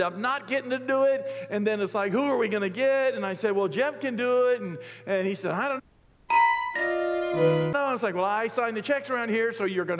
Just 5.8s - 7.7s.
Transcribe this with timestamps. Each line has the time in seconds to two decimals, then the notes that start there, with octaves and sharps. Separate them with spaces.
6.30 A#5 B5
6.75 F4 D5 D#5 A#6
7.33 D#3 B4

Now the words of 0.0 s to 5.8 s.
up not getting to do it. And then it's like, who are we going to get? And I said, well, Jeff can do it. And, and he said, I don't